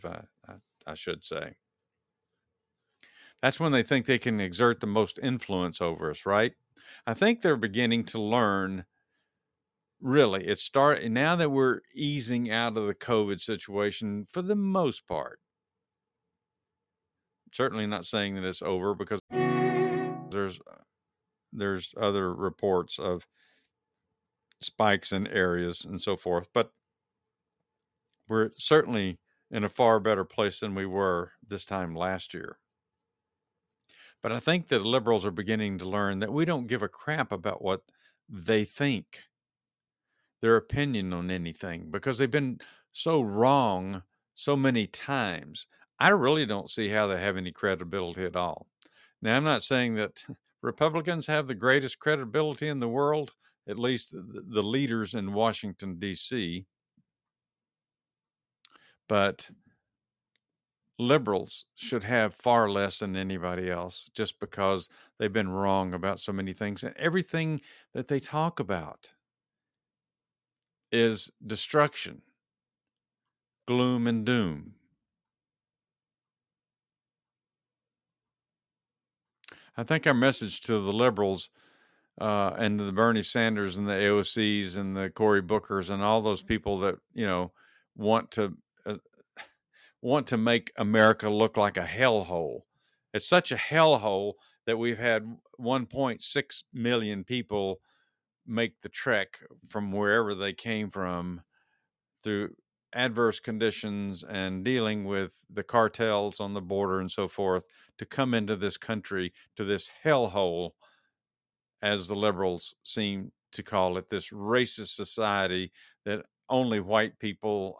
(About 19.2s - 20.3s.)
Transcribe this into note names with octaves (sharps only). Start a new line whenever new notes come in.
C#3 E3 B3 C#4 F#4